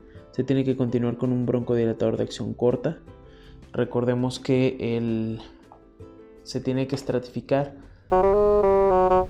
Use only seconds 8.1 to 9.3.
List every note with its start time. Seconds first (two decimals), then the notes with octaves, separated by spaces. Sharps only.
8.11 F#3
8.23 G3
8.34 G#3
8.63 G3
8.91 F#3
9.10 F#3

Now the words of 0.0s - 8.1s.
Se tiene que continuar con un broncodilatador de acción corta. Recordemos que el se tiene que estratificar